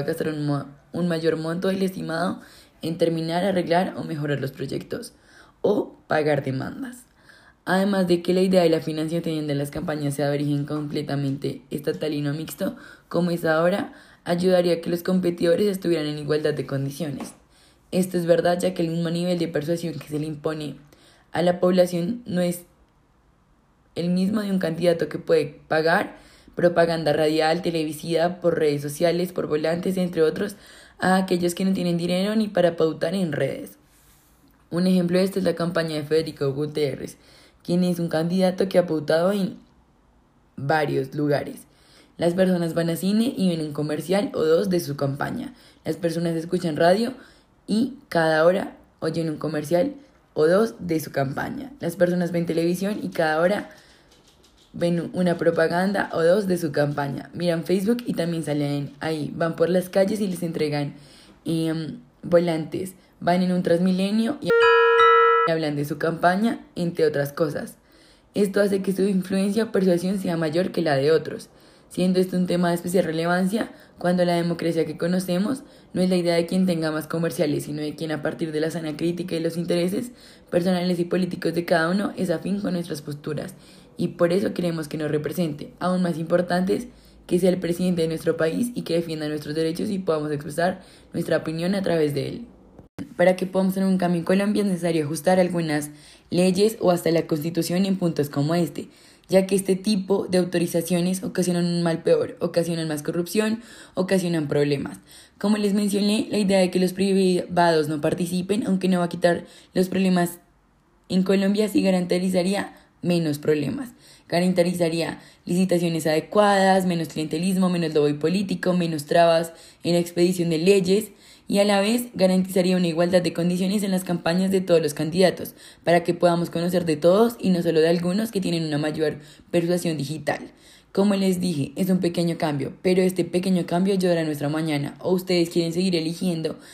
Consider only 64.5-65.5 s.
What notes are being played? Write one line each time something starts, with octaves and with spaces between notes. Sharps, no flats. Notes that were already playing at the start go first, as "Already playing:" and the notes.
Already playing: A#4
B5 E6 G#6 D#7 F#7
E6 B6 F#7